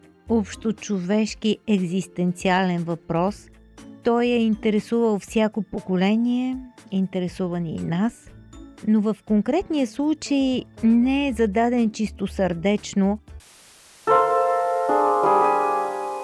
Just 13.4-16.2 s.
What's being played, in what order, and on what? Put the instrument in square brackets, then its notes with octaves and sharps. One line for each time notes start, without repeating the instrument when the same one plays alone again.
[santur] A4 A#4 C5 F5
D4 G#4
G3 G#4
G4 G#5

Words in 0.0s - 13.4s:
общо човешки екзистенциален въпрос. Той е интересувал всяко поколение, интересувани и нас– но в конкретния случай не е зададен чисто сърдечно,